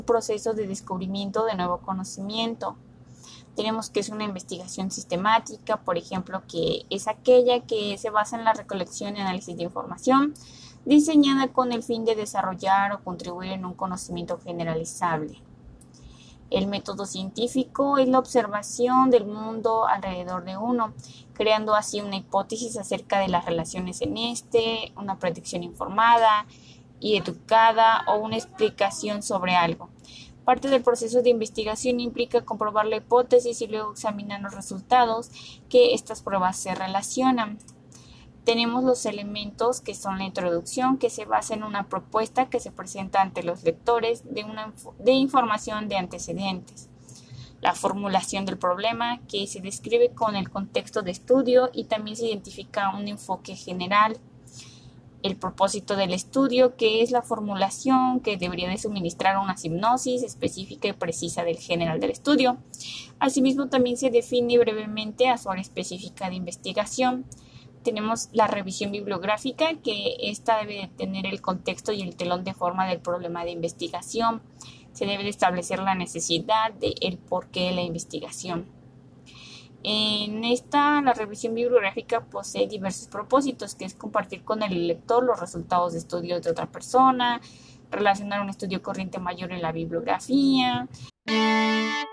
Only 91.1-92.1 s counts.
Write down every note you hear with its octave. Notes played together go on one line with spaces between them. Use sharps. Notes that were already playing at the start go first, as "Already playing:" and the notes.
A3 D4 A4 C#6